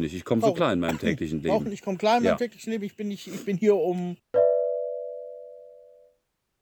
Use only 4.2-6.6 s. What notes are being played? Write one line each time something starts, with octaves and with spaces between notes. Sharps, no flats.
B4 D5 E5